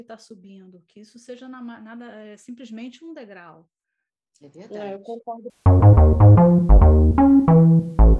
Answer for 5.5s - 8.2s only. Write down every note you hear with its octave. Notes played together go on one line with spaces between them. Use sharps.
F#2
G#2
D#2
G#2
F3
G#1
D#2
C#4
E3
A1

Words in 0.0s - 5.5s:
está subindo, que isso seja na, nada é, simplesmente um degrau. É verdade. É, eu concordo